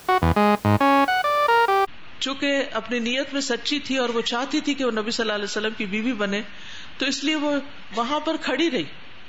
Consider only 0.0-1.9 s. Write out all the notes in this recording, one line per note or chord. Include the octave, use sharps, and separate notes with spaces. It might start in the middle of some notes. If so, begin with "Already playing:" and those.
F#4
E2
G#3
G#2
C#4
F#5
D5
A#4
G4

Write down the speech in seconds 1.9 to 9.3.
چونکہ اپنی نیت میں سچی تھی اور وہ چاہتی تھی کہ وہ نبی صلی اللہ علیہ وسلم کی بیوی بنے، تو اس لیے وہ وہاں پر کھڑی رہی۔